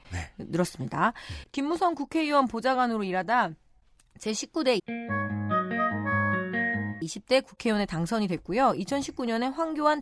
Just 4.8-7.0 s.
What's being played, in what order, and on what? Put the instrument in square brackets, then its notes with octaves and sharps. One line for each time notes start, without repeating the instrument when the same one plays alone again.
[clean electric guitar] A#3
[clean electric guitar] G#2 [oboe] C#5
[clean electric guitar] G#2
[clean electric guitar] F#3 [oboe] D#5
[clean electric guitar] A#3
[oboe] D#5
[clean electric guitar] G#2
[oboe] C#5
[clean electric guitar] G#2
F#3
A#3
G#2